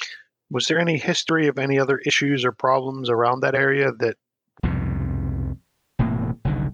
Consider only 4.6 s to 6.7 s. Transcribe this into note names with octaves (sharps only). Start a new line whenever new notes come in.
C2 F2 G#2 B2
E1 A2 C3 A#3
F#1 C2 D3 D#3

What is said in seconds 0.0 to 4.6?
Was there any history of any other issues or problems around that area that